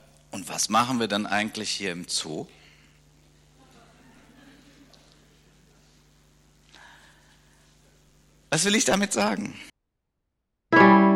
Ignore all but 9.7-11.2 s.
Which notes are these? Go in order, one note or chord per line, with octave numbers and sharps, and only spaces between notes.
G3 C#4 E4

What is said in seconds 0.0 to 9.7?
und was machen wir dann eigentlich hier im Zoo? Was will ich damit sagen?